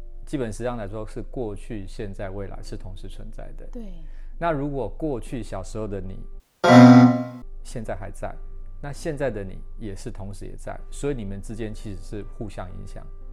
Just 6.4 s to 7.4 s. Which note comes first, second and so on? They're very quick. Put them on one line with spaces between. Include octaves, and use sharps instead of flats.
F3 B2 C4 B3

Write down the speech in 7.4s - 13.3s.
现在还在，那现在的你也是同时也在，所以你们之间其实是互相影响。